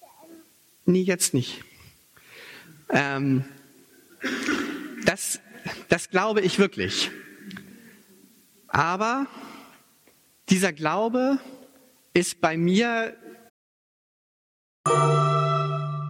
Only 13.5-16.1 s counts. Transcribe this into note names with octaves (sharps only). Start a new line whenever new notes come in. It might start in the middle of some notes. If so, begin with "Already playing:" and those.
D3 F#4 G4 A#4 E5 D6